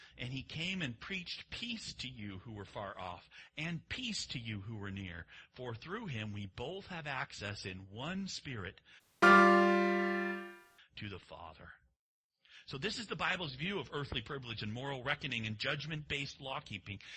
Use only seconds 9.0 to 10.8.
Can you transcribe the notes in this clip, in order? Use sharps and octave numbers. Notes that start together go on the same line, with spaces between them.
G3 F4 D6 F6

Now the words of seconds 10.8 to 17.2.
to the Father. So this is the Bible's view of earthly privilege and moral reckoning and judgment-based law-keeping.